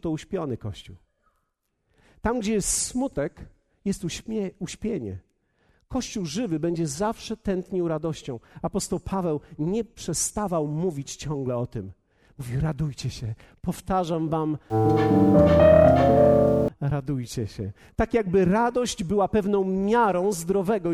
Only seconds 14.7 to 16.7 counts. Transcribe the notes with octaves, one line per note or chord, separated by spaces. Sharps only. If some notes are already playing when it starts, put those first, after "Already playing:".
Already playing: A2
D#3
G2
E2 D5
D5
E3 D#5
E5
C3 F5
C#5
A3
D5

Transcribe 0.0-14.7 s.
to uśpiony kościół. Tam, gdzie jest smutek, jest uśmie, uśpienie. Kościół żywy będzie zawsze tętnił radością. Apostoł Paweł nie przestawał mówić ciągle o tym. Mówi, radujcie się. Powtarzam wam,